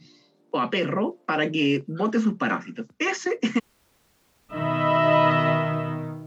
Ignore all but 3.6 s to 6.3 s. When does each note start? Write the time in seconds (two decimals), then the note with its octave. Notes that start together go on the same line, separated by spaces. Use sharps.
4.53 B2 D#3 D#5 E5 B5